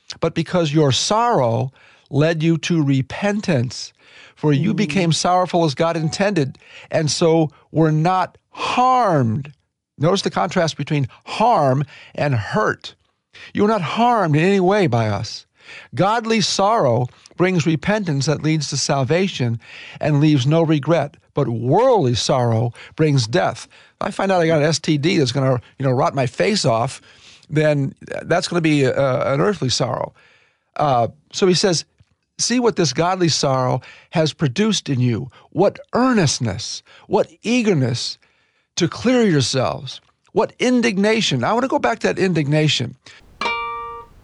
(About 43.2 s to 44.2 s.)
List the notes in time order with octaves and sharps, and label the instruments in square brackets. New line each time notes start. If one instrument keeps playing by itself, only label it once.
[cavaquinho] A#4 D6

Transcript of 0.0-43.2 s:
but because your sorrow led you to repentance. For you mm. became sorrowful as God intended, and so were not harmed. Notice the contrast between harm and hurt. You were not harmed in any way by us. Godly sorrow brings repentance that leads to salvation and leaves no regret. But worldly sorrow brings death. If I find out I got an STD that's going to, you know, rot my face off, then that's going to be uh, an earthly sorrow. Uh, so he says, see what this godly sorrow has produced in you. What earnestness, what eagerness to clear yourselves, what indignation. I want to go back to that indignation.